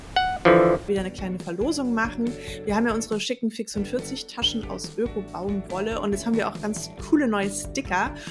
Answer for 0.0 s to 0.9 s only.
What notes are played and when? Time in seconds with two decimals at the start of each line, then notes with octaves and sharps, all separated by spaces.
0.16 F#5
0.45 D3 E3 F3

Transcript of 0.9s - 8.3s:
wieder eine kleine Verlosung machen. Wir haben ja unsere schicken Fix und 40 Taschen aus Öko-Baumwolle und jetzt haben wir auch ganz coole neue Sticker